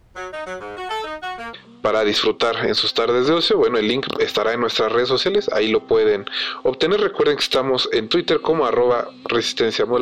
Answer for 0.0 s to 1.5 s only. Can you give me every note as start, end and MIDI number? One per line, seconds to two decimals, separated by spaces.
0.16 0.27 54
0.33 0.41 63
0.45 0.56 54
0.60 0.73 44
0.77 0.85 66
0.89 1.03 69
1.04 1.15 63
1.21 1.33 66
1.38 1.48 58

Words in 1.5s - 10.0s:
para disfrutar en sus tardes de ocio. Bueno, el link estará en nuestras redes sociales, ahí lo pueden obtener. Recuerden que estamos en Twitter como arroba resistencia